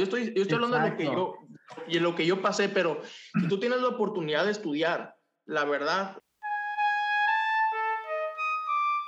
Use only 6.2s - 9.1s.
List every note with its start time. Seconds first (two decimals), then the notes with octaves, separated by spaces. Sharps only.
6.44 G#5
6.77 G#5
7.28 A5
7.72 A4
8.06 D#5
8.37 D#6
8.68 D6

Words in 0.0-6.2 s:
yo estoy, yo estoy hablando de lo que yo y lo que yo pasé, pero si tú tienes la oportunidad de estudiar, la verdad,